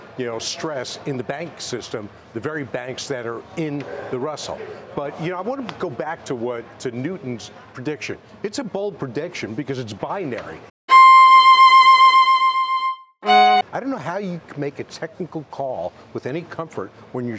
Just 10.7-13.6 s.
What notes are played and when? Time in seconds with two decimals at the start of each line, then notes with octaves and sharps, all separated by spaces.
10.89 C6
13.24 G#3 F#5